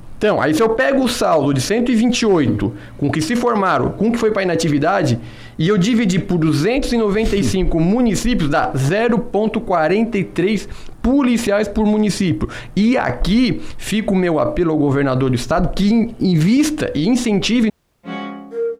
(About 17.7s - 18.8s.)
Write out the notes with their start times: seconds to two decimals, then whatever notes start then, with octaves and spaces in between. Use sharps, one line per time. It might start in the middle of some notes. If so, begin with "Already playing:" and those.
18.04 F3 G#3 C#4 F#4
18.52 A#4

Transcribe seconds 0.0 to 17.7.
então, aí se eu pego o saldo de 128 com que se formaram, com que foi para inatividade, e eu dividir por 295 municípios, dá 0,43 policiais por município. E aqui fica o meu apelo ao governador do estado que in- invista e incentive